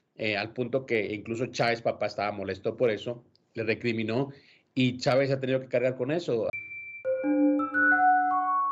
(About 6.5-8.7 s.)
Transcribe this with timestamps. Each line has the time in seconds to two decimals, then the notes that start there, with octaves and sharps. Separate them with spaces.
6.53 D7
7.05 C5
7.24 D4
7.59 E6
7.74 F#6
7.91 F#5
8.31 C#6